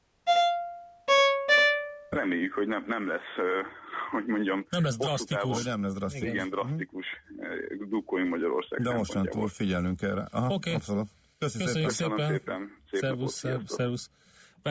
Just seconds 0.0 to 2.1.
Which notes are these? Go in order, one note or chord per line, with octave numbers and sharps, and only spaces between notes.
F5
C#5
D5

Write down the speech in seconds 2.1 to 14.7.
Reméljük, hogy nem, nem lesz, uh, hogy mondjam... Nem lesz drasztikus. Nem lesz drasztikus. Igen, drasztikus. Uh-huh. Dukkoljunk Magyarország De mostantól figyelnünk erre. Oké. Okay. Abszolút. Köszönjük, Köszönjük szépen. szépen. szépen. Szép szervusz, szervusz, szervusz.